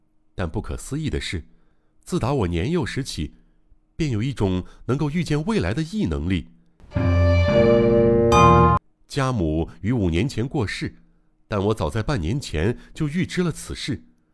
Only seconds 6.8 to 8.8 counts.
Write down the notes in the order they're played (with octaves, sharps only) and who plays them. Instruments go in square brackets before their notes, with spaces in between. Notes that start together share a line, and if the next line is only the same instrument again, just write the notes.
[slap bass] F2 C4 [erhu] D5
[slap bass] F1 G#3 [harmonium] A#2
[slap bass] B1 E2 F3 [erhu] F4 [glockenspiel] G#5 C6 D#6